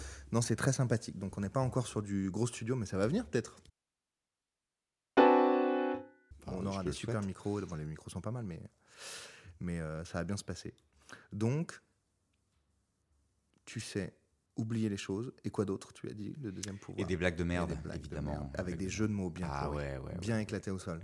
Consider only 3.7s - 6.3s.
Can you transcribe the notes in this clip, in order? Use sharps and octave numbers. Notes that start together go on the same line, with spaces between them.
C4 D4 F#4 B4 G#5 A5